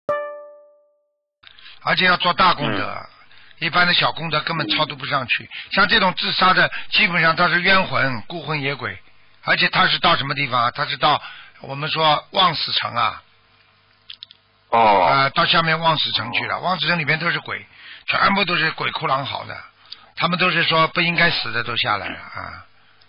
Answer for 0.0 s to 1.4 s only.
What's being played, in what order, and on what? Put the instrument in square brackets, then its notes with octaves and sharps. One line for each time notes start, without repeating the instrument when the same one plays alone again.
[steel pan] D5